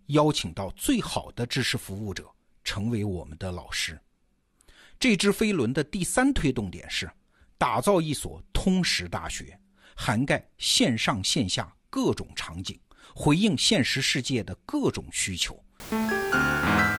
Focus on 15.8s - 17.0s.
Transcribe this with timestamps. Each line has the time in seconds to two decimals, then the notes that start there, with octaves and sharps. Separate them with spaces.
15.92 A3
16.09 G4 G#6
16.32 D2 C4 F6 F#6
16.63 E2 G#2
16.78 E6 G6 B6